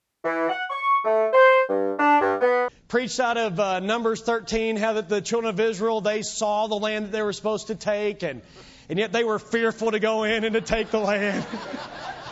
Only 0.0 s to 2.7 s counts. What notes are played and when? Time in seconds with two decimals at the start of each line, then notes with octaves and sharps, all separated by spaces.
0.24 E3
0.50 F#5
0.70 C#6
1.05 A3
1.33 C5
1.69 G2
1.99 D4
2.21 G2
2.41 B3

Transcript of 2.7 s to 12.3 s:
preached out of uh, Numbers 13 how that the children of Israel they saw the land that they were supposed to take, and and yet they were fearful to go in and to take the land.